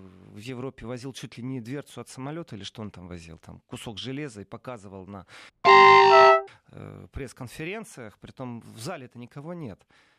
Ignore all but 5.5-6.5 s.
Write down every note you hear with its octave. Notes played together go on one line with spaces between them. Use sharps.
G4 A5 A#5 C6
E5